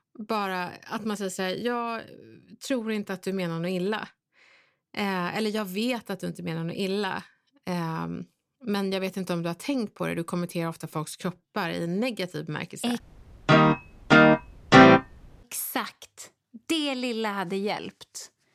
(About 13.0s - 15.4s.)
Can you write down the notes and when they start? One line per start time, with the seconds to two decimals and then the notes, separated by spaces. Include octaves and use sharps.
13.49 D#3 G3 A#3 D#4
14.10 D#3 G3 A#3 D#4
14.72 A2 E3 G3 C4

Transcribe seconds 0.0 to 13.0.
Bara att man säger så här, jag tror inte att du menar något illa. Eh, eller jag vet att du inte menar något illa. Eh, men jag vet inte om du har tänkt på det. Du kommenterar ofta folks kroppar i negativ bemärkelse.